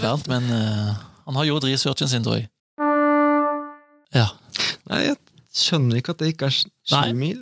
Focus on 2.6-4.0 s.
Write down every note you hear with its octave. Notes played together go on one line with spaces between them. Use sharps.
D4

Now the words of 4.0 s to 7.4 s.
Ja. Nei, jeg skjønner ikke at det ikke er sju mil.